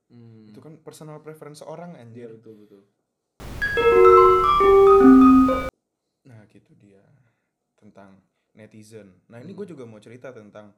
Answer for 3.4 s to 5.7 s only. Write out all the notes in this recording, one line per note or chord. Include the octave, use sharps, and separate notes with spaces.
G#6
A#4
F#4
E6
C6
D6
G4
D#6
C4
D#6
C5